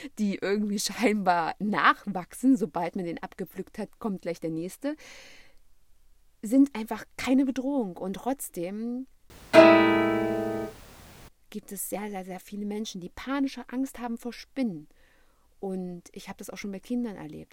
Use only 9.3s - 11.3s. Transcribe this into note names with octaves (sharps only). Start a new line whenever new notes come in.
A#2 G#3 A3 E4 G4